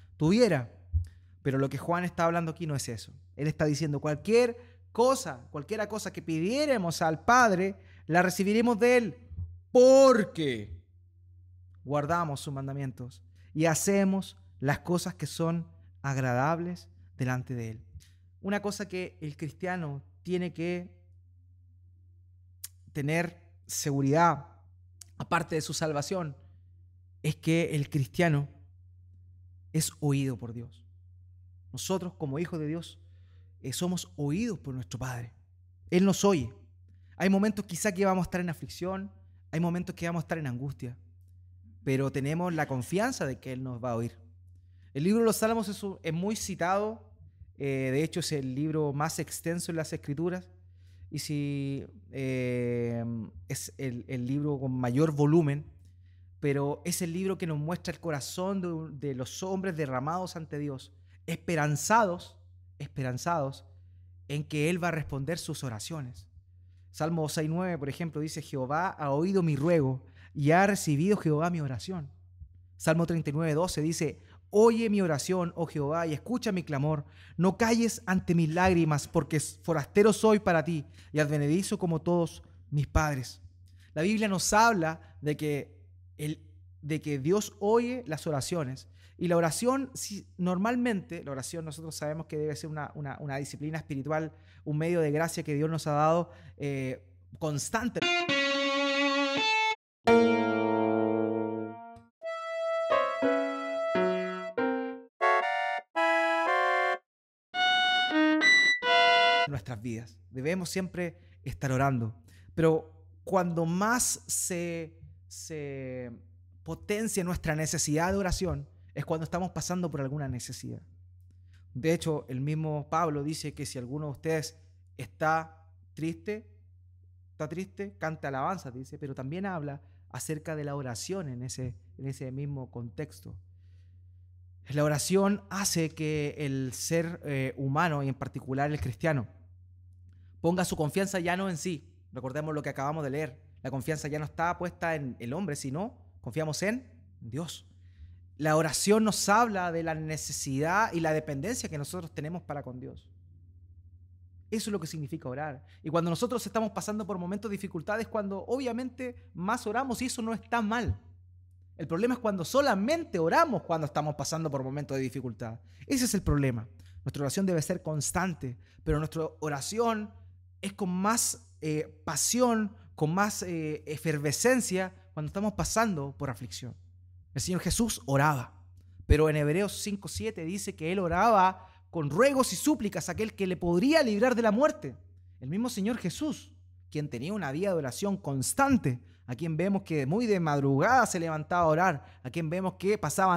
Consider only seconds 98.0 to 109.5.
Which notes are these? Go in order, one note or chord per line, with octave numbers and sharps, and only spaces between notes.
F4
C#4
A4
A2 A#3
E5
C5 C#5 D#5
C#4 B4
F#3
C4 A#4
F#4 A4 C#5 E5 F5
D5 F5 F#5 A#5
E4 E5 G#5 B5
F#4 C5 D5 F5 C6
F#5
D#4
B6
B4 F5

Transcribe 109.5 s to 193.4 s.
en nuestras vidas. Debemos siempre estar orando. Pero cuando más se se potencia nuestra necesidad de oración es cuando estamos pasando por alguna necesidad. De hecho, el mismo Pablo dice que si alguno de ustedes está triste, está triste, canta alabanza, dice, pero también habla acerca de la oración en ese, en ese mismo contexto. La oración hace que el ser eh, humano, y en particular el cristiano, ponga su confianza ya no en sí. Recordemos lo que acabamos de leer. La confianza ya no está puesta en el hombre, sino confiamos en Dios. La oración nos habla de la necesidad y la dependencia que nosotros tenemos para con Dios. Eso es lo que significa orar. Y cuando nosotros estamos pasando por momentos de dificultades, cuando obviamente más oramos y eso no está mal. El problema es cuando solamente oramos cuando estamos pasando por momentos de dificultad. Ese es el problema. Nuestra oración debe ser constante, pero nuestra oración es con más eh, pasión, con más eh, efervescencia cuando estamos pasando por aflicción. El Señor Jesús oraba, pero en Hebreos 5.7 dice que Él oraba con ruegos y súplicas a aquel que le podría librar de la muerte. El mismo Señor Jesús, quien tenía una vida de oración constante, a quien vemos que muy de madrugada se levantaba a orar, a quien vemos que pasaba